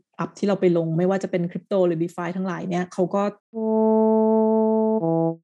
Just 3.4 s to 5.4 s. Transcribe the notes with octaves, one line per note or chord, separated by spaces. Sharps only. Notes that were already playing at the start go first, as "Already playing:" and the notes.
A3
E3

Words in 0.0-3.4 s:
อัพที่เราไปลงไม่ว่าจะเป็นคริปโตหรือ d e f าทั้งหลายเนี่ยเขาก็